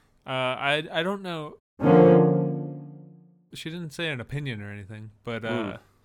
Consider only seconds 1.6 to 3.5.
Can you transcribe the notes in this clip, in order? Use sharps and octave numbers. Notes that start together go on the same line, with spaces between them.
D3 F3 A#3 C#4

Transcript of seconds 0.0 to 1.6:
Uh, I I don't know.